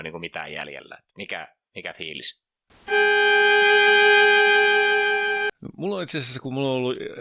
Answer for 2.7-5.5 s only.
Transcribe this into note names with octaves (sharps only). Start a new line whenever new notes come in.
G#4 G5